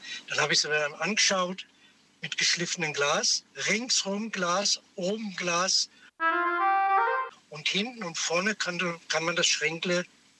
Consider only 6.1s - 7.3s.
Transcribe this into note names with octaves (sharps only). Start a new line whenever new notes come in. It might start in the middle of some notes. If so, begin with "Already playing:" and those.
E4
F4
F4
G4
G4
A#4
C5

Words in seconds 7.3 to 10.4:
und hinten und vorne kann, kann man das Schränkle